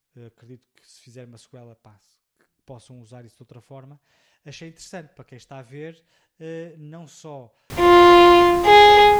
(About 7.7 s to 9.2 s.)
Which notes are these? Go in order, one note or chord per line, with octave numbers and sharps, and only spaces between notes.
F4
G#4